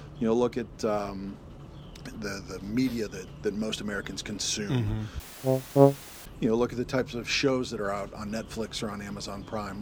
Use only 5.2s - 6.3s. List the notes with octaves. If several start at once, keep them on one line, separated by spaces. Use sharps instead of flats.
C3
C#3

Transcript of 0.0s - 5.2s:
You know, look at um, the the media that, that most Americans consume.